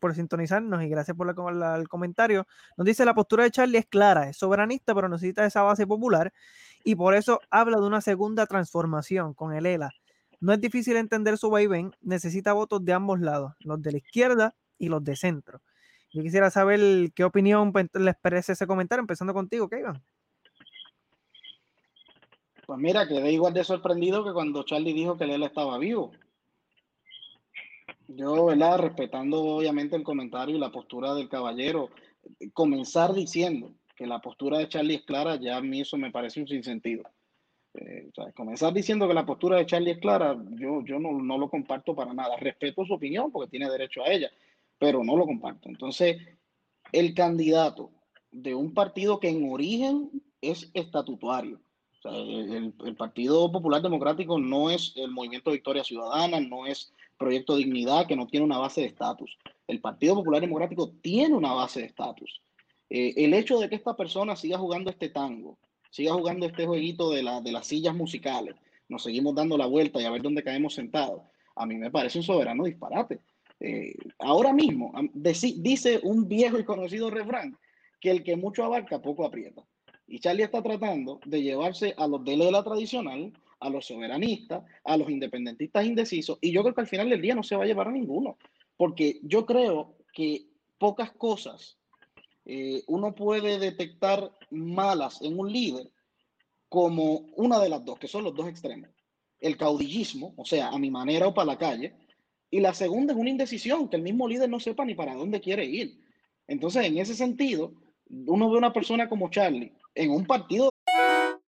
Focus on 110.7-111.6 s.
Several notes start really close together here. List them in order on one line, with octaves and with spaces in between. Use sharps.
F#5 E4 B4 F#4 D#4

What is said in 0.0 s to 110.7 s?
por sintonizarnos y gracias por el comentario. Nos dice la postura de Charlie es clara, es soberanista, pero necesita esa base popular y por eso habla de una segunda transformación con el ELA. No es difícil entender su vaivén, necesita votos de ambos lados, los de la izquierda y los de centro. Yo quisiera saber qué opinión les parece ese comentario, empezando contigo, ¿qué Iván? Pues mira, quedé igual de sorprendido que cuando Charlie dijo que él estaba vivo. Yo, ¿verdad? Respetando obviamente el comentario y la postura del caballero, comenzar diciendo que la postura de Charlie es clara, ya a mí eso me parece un sinsentido. Eh, comenzar diciendo que la postura de Charlie es clara, yo, yo no, no lo comparto para nada. Respeto su opinión porque tiene derecho a ella, pero no lo comparto. Entonces, el candidato de un partido que en origen es estatutario, el, Partido Popular Democrático no es el Movimiento Victoria Ciudadana, no es Proyecto Dignidad, que no tiene una base de estatus. El Partido Popular Democrático tiene una base de estatus. Eh, el hecho de que esta persona siga jugando este tango, siga jugando este jueguito de, de las sillas musicales, nos seguimos dando la vuelta y a ver dónde caemos sentados, a mí me parece un soberano disparate. Eh, ahora mismo, dice un viejo y conocido refrán, que el que mucho abarca, poco aprieta. Y Charlie está tratando de llevarse a los de la tradicional, a los soberanistas, a los independentistas indecisos, y yo creo que al final del día no se va a llevar a ninguno, porque yo creo que pocas cosas eh, uno puede detectar malas en un líder como una de las dos, que son los dos extremos. El caudillismo, o sea, a mi manera o para la calle, Y la segunda es una indecisión, que el mismo líder no sepa ni para dónde quiere ir. Entonces, en ese sentido, uno ve una persona como Charlie en un partido